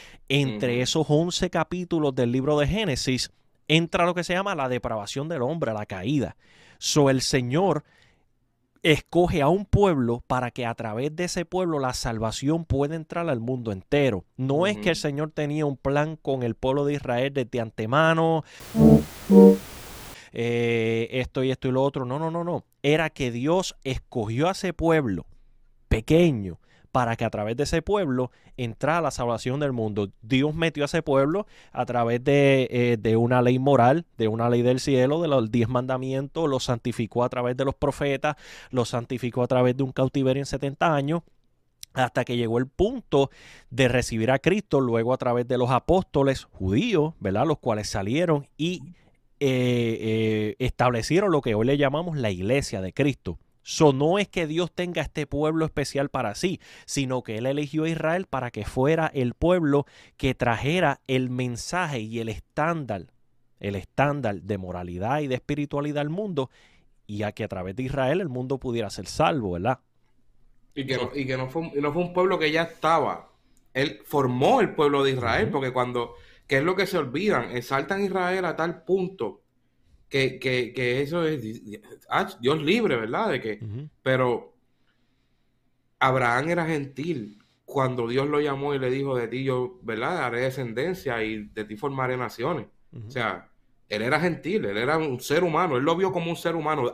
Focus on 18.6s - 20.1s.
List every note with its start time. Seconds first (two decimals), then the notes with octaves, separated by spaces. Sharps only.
18.75 D#2 D3 A3
19.29 G3 D4 F#4 A#4